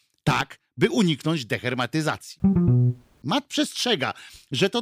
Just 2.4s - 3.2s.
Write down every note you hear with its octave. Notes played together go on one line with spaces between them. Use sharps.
G3
F3
B2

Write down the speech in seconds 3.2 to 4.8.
Mat przestrzega, że to